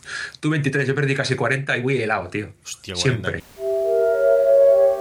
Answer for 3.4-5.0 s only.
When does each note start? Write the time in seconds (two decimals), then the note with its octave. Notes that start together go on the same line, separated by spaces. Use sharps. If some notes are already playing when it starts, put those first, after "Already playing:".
3.56 G4 E5
3.83 A#4
4.10 C#5
4.37 C#5
4.64 G4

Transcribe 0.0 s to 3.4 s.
tú 23, yo perdí casi 40 y voy helado, tío. Hostia, 40 Siempre.